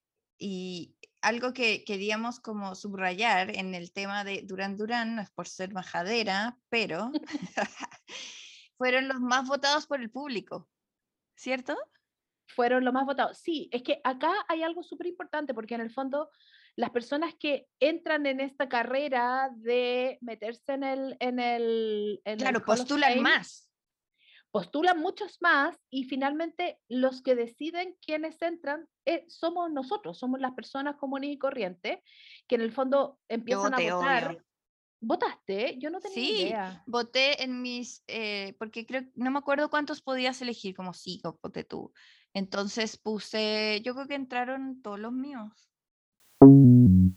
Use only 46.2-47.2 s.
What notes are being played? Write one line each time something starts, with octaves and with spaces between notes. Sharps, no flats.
C#3
B2
F#2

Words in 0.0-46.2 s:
y algo que queríamos como subrayar en el tema de Durán Durán, no es por ser majadera, pero fueron los más votados por el público, ¿cierto? Fueron los más votados. Sí, es que acá hay algo súper importante porque en el fondo las personas que entran en esta carrera de meterse en el... En el claro, postulan más. Postulan muchos más y finalmente los que deciden quiénes entran eh, somos nosotros, somos las personas comunes y corrientes que en el fondo empiezan a votar. ¿Votaste? Yo no tenía sí, idea. voté en mis, eh, porque creo, no me acuerdo cuántos podías elegir, como cinco, voté tú. Entonces puse, yo creo que entraron todos los míos.